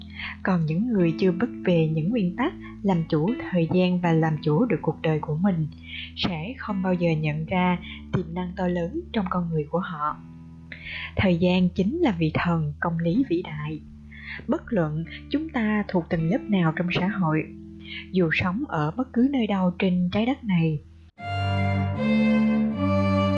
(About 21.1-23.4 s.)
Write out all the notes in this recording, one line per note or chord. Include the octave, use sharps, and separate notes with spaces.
G2 D3 G3 F5
D2 D3 A3 C5
G2 G3 D4 D5